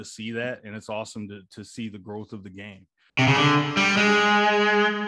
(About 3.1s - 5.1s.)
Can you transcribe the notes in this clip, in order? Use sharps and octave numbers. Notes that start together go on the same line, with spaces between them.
C3
C#3
D3
G3
G#3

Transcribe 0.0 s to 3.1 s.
to see that, and it's awesome to to see the growth of the game.